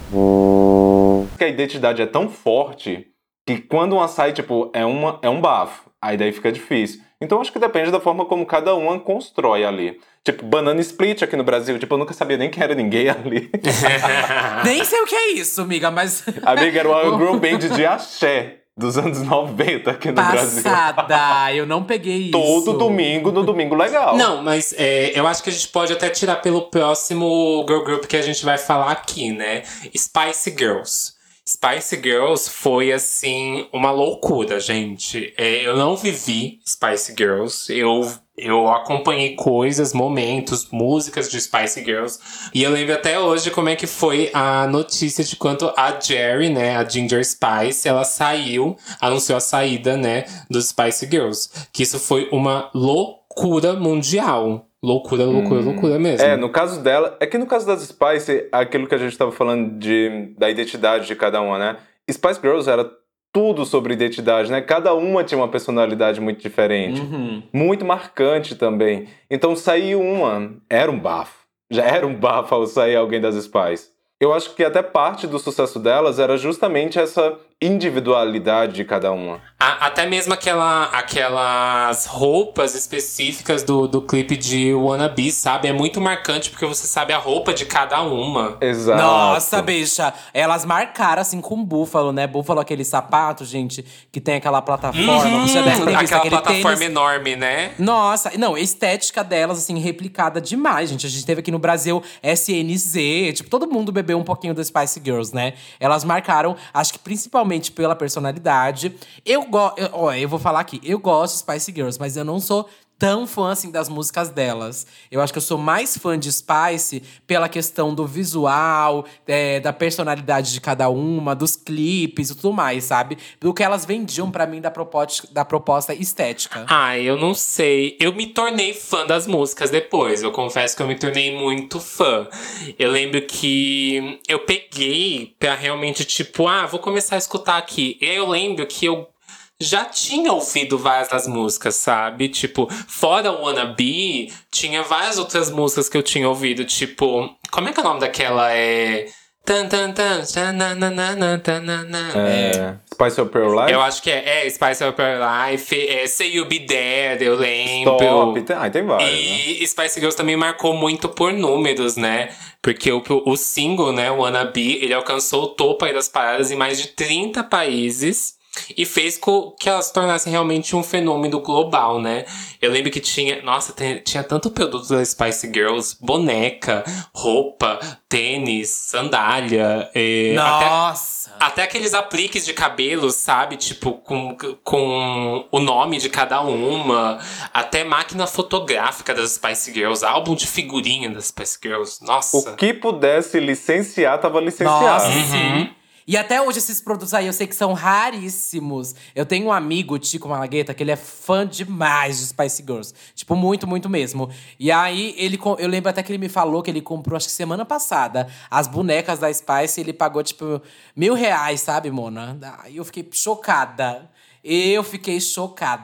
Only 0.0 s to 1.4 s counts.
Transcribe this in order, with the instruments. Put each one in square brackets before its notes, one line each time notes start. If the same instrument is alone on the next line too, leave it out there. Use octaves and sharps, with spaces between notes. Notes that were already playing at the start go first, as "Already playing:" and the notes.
[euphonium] G2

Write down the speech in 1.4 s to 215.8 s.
que a identidade é tão forte que quando uma sai, tipo, é, uma, é um bafo. Aí daí fica difícil. Então acho que depende da forma como cada uma constrói ali. Tipo, Banana Split aqui no Brasil. Tipo, eu nunca sabia nem quem era ninguém ali. Nem sei o que é isso, amiga, mas. Amiga, era uma girl band de axé dos anos 90 aqui no Brasil. Passada, eu não peguei isso. Todo domingo, no domingo legal. Não, mas é, eu acho que a gente pode até tirar pelo próximo girl group que a gente vai falar aqui, né? Spice Girls. Spice Girls foi, assim, uma loucura, gente. É, eu não vivi Spice Girls. Eu, eu acompanhei coisas, momentos, músicas de Spice Girls. E eu lembro até hoje como é que foi a notícia de quanto a Jerry, né, a Ginger Spice, ela saiu, anunciou a saída, né, dos Spice Girls. Que isso foi uma loucura mundial. Loucura, loucura, loucura mesmo. É, no caso dela, é que no caso das Spice, aquilo que a gente tava falando de, da identidade de cada uma, né? Spice Girls era tudo sobre identidade, né? Cada uma tinha uma personalidade muito diferente. Uhum. Muito marcante também. Então sair uma era um bafo. Já era um bafo ao sair alguém das Spice. Eu acho que até parte do sucesso delas era justamente essa individualidade de cada uma. A, até mesmo aquela, aquelas roupas específicas do, do clipe de Wannabe, sabe? É muito marcante porque você sabe a roupa de cada uma. Exato. Nossa, bicha. Elas marcaram assim com búfalo, né? Búfalo, aquele sapato, gente, que tem aquela plataforma. Você deve ter visto Uhum. Aquela plataforma tênis. enorme, né? Nossa, não, a estética delas, assim, replicada demais, gente. A gente teve aqui no Brasil SNZ, tipo, todo mundo bebeu um pouquinho do Spice Girls, né? Elas marcaram, acho que principalmente pela personalidade. Eu gosto, ó, eu vou falar aqui, eu gosto de Spice Girls, mas eu não sou tão fã assim das músicas delas. Eu acho que eu sou mais fã de Spice pela questão do visual, é, da personalidade de cada uma, dos clipes e tudo mais, sabe? Do que elas vendiam pra mim da proposta, da proposta estética. Ai, eu não sei. Eu me tornei fã das músicas depois. Eu confesso que eu me tornei muito fã. Eu lembro que eu peguei pra realmente, tipo, ah, vou começar a escutar aqui. Eu lembro que eu já tinha ouvido várias das músicas, sabe? Tipo, fora o Wannabe, tinha várias outras músicas que eu tinha ouvido. Tipo, como é que é o nome daquela? É. É, Spice Up Your Life? Eu acho que é, é Spice Up Your Life, é Say You Be There, eu lembro. Top. Tem, ah, tem várias, né? E Spice Girls também marcou muito por números, né? Porque o, o single, né, o Wannabe, ele alcançou o topo aí das paradas em mais de 30 países. E fez com que elas se tornassem realmente um fenômeno global, né? Eu lembro que tinha. Nossa, tem- tinha tanto produto da Spice Girls: boneca, roupa, tênis, sandália. eh, até- Nossa! até aqueles apliques de cabelo, sabe? Tipo, com, com o nome de cada uma. Até máquina fotográfica das Spice Girls. Álbum de figurinha das Spice Girls. Nossa. O que pudesse licenciar, tava licenciado. Nossa, Uhum. E até hoje esses produtos aí eu sei que são raríssimos. Eu tenho um amigo, o Tico Malagueta, que ele é fã demais de Spice Girls. Tipo, muito, muito mesmo. E aí, ele, eu lembro até que ele me falou que ele comprou, acho que semana passada, as bonecas da Spice. E ele pagou, tipo, mil reais, sabe, Mona? Aí eu fiquei chocada. Eu fiquei chocada.